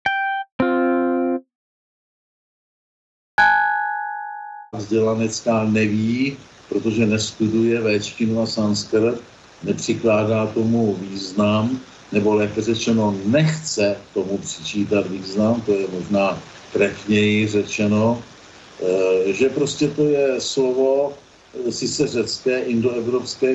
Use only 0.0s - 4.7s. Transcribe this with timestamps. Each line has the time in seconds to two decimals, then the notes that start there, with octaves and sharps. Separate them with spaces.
0.06 G5
0.60 C4 F4
3.38 G#5 A5 F#6 G#6